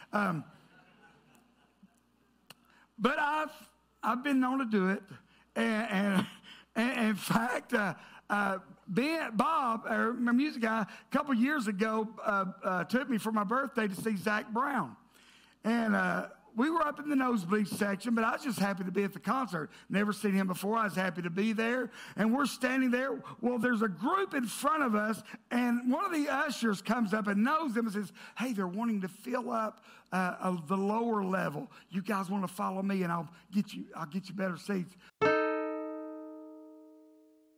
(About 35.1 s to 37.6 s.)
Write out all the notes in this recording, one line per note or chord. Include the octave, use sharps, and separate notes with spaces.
D#4 A4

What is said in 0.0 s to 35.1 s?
Um, but I've I've been known to do it, and, and, and in fact, uh, uh, ben, Bob, my music guy, a couple years ago, uh, uh, took me for my birthday to see Zac Brown, and uh, we were up in the nosebleed section, but I was just happy to be at the concert. Never seen him before. I was happy to be there. And we're standing there. Well, there's a group in front of us, and one of the ushers comes up and knows them and says, Hey, they're wanting to fill up uh, the lower level. You guys want to follow me, and I'll get you, I'll get you better seats.